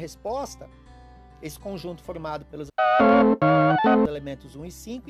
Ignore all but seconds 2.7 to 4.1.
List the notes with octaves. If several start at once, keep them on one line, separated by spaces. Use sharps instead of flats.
D#5 F#5
A3 C4 C#5 F5
D#3 C#5 F5
F#5
A5
A3 C4 D#5 F#5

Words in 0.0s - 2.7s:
resposta, esse conjunto formado pelos